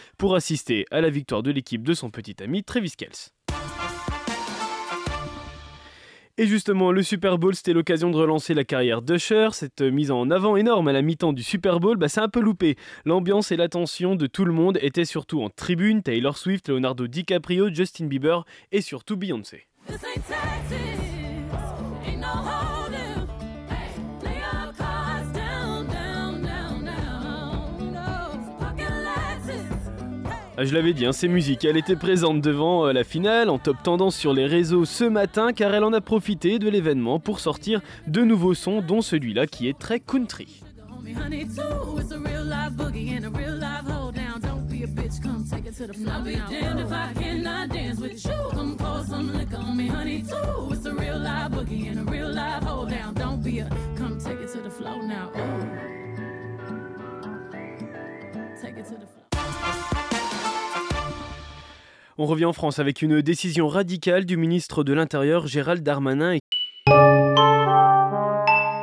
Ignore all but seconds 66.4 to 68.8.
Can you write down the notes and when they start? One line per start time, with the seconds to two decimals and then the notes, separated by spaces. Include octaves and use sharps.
66.52 F#7
66.87 C#3 D5 G#5
67.37 A4 C6
67.66 G4
68.11 G#3
68.47 A5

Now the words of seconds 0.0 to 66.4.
pour assister à la victoire de l'équipe de son petit ami Travis Kelce. Et justement, le Super Bowl, c'était l'occasion de relancer la carrière d'Usher. Cette mise en avant énorme à la mi-temps du Super Bowl, bah, c'est un peu loupé. L'ambiance et l'attention de tout le monde étaient surtout en tribune. Taylor Swift, Leonardo DiCaprio, Justin Bieber et surtout Beyoncé. Je l'avais dit, hein, c'est musique. Elle était présente devant euh, la finale, en top tendance sur les réseaux ce matin, car elle en a profité de l'événement pour sortir de nouveaux sons, dont celui-là qui est très country. On revient en France avec une décision radicale du ministre de l'Intérieur Gérald Darmanin et